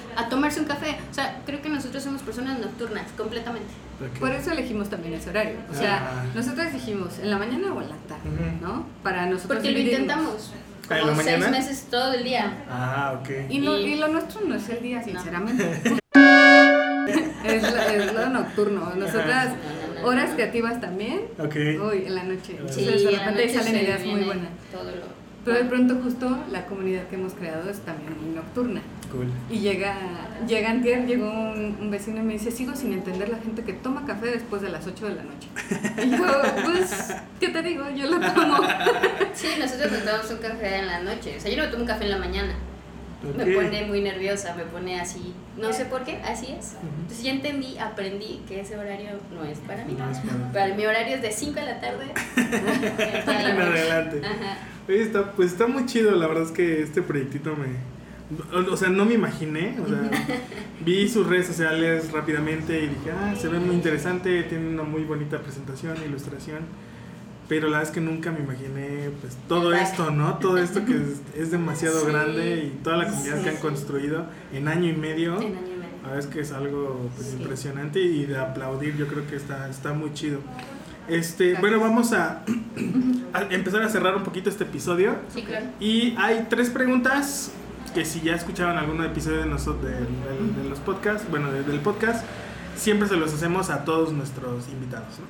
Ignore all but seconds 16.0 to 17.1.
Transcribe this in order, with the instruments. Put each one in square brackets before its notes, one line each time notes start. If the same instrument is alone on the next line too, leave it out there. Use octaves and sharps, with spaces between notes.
[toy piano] C#4 [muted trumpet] C#5 [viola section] D5 F#5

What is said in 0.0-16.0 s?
a tomarse un café. O sea, creo que nosotros somos personas nocturnas, completamente. Por eso elegimos también ese horario. O sea, Ah. nosotros dijimos en la mañana o en la tarde. ¿no? Para nosotros Porque lo intentamos. ¿Ah, en Como la seis mañana? meses todo el día. Ah, ok. Y, lo, Y- lo nuestro no es el día, sinceramente.